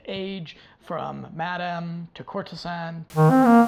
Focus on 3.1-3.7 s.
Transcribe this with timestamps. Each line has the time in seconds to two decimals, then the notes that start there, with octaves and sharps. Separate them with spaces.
3.16 D#3
3.30 C4
3.45 A#3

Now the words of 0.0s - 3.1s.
age, from madam to courtesan